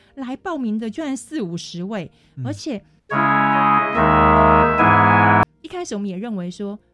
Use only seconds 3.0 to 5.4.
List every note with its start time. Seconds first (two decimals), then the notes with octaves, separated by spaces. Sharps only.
3.11 C#3 G#3 C#4 E4 C#5
3.53 D#5
3.95 D#2 D#3 G#3 D#4 E5
4.36 E5
4.78 G#2 E3 G#3 B3 E4 G#5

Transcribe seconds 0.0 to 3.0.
来报名的居然四五十位，嗯而且